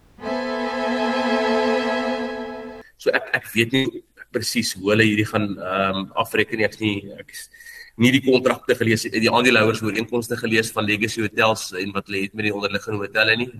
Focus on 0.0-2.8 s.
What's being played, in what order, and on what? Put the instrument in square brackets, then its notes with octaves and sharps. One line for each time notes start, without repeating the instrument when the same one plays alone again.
[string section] B3 A4 C5 E5 G#5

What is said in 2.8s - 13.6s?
So ek ek weet nie presies hoe hulle hierdie gaan ehm um, afreken nie. Ek nie ek nie die kontrakte gelees die aandeelhouers ooreenkomste gelees van Legacy Hotels en wat hulle het met die onderliggende hotelle nie.